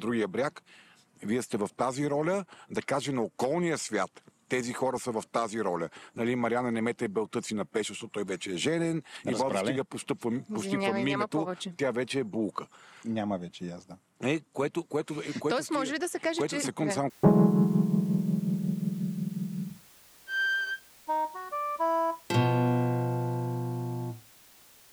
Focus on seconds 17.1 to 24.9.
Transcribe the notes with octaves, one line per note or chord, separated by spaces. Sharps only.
D3 E3 F#3 G#3 A3
G6
D#4
F#4
D5
E4
B2 F3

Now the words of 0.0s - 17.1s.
другия бряг, вие сте в тази роля, да каже на околния свят, тези хора са в тази роля. Нали, Мариана не мете белтъци на пеша, защото той вече е женен. И. Владо стига постъпва, постъпва мимето, тя вече е булка. Няма вече и аз, да. Е, което, което, е, което Тоест, може ли да се каже, което, че- Секунда, Да. само,